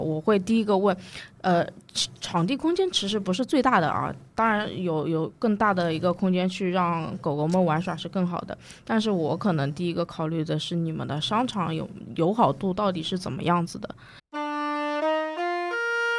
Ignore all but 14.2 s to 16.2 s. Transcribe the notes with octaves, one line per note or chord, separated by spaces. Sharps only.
D4
D#4
F4
A#4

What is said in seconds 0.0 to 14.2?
我会第一个问，呃，场地空间其实不是最大的啊，当然有有更大的一个空间去让狗狗们玩耍是更好的。但是我可能第一个考虑的是你们的商场有友好度到底是怎么样子的。